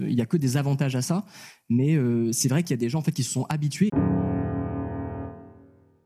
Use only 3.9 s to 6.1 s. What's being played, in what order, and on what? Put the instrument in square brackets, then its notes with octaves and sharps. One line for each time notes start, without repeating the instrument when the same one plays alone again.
[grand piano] D#1 F#2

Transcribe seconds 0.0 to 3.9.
Il y a que des avantages à ça. Mais euh, c'est vrai qu'il y a des gens en fait qui se sont habitués